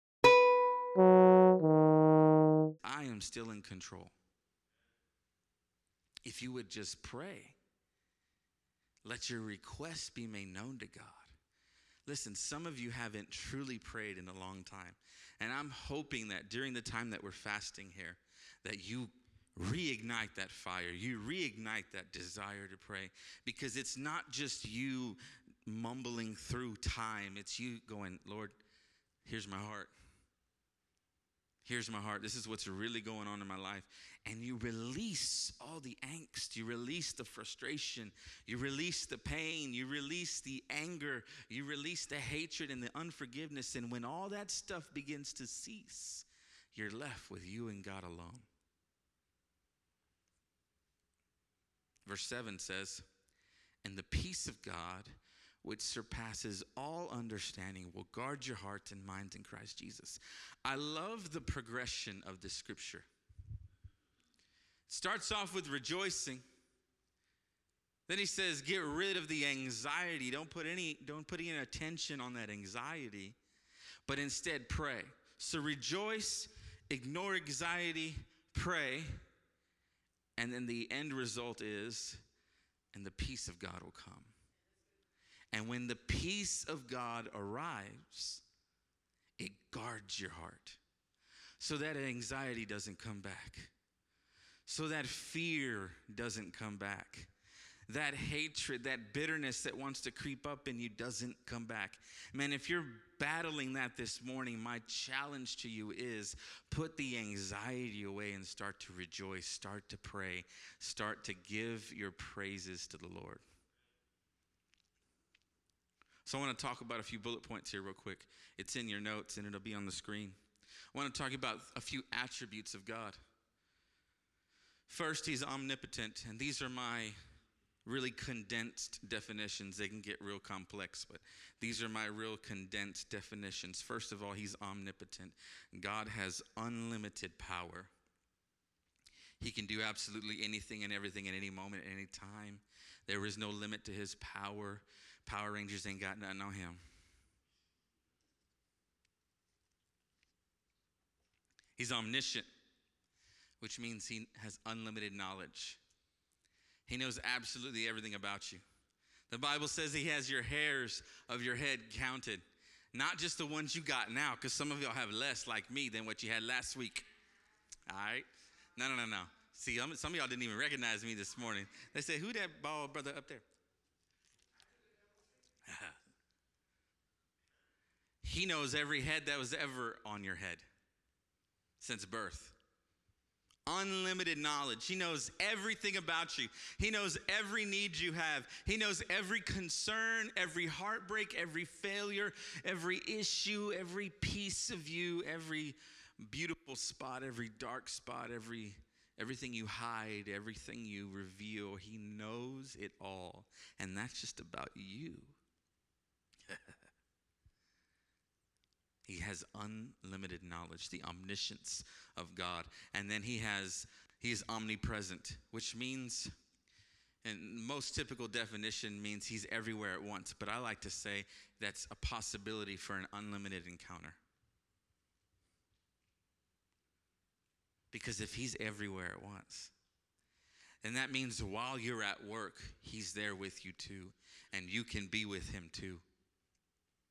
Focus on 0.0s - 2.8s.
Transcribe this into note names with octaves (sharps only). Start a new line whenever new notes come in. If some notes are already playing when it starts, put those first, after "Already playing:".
B4
F#3
D#3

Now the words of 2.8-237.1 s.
I am still in control. If you would just pray, let your requests be made known to God. Listen, some of you haven't truly prayed in a long time. And I'm hoping that during the time that we're fasting here, that you reignite that fire. You reignite that desire to pray because it's not just you mumbling through time, it's you going, Lord, here's my heart. Here's my heart. This is what's really going on in my life. And you release all the angst. You release the frustration. You release the pain. You release the anger. You release the hatred and the unforgiveness. And when all that stuff begins to cease, you're left with you and God alone. Verse 7 says, And the peace of God which surpasses all understanding, will guard your hearts and minds in Christ Jesus. I love the progression of the scripture. It starts off with rejoicing. Then he says, get rid of the anxiety. Don't put any, don't put any attention on that anxiety, but instead pray. So rejoice, ignore anxiety, pray, and then the end result is, and the peace of God will come. And when the peace of God arrives, it guards your heart so that anxiety doesn't come back, so that fear doesn't come back. That hatred, that bitterness that wants to creep up in you doesn't come back. Man, if you're battling that this morning, my challenge to you is put the anxiety away and start to rejoice, start to pray, start to give your praises to the Lord. So I want to talk about a few bullet points here, real quick. It's in your notes and it'll be on the screen. I want to talk about a few attributes of God. First, He's omnipotent, and these are my really condensed definitions. They can get real complex, but these are my real condensed definitions. First of all, He's omnipotent. God has unlimited power. He can do absolutely anything and everything at any moment, at any time. There is no limit to his power. Power Rangers ain't got nothing on him. He's omniscient, which means he has unlimited knowledge. He knows absolutely everything about you. The Bible says he has your hairs of your head counted, not just the ones you got now, because some of y'all have less like me than what you had last week. All right? No, no, no, no. See, some of y'all didn't even recognize me this morning. They say, Who that bald brother up there? he knows every head that was ever on your head since birth. Unlimited knowledge. He knows everything about you. He knows every need you have. He knows every concern, every heartbreak, every failure, every issue, every piece of you, every beautiful spot, every dark spot, every everything you hide, everything you reveal. He knows it all. And that's just about you. he has unlimited knowledge, the omniscience of God. And then he has he is omnipresent, which means and most typical definition means he's everywhere at once, but I like to say that's a possibility for an unlimited encounter. Because if he's everywhere at once, and that means while you're at work, he's there with you too, and you can be with him too.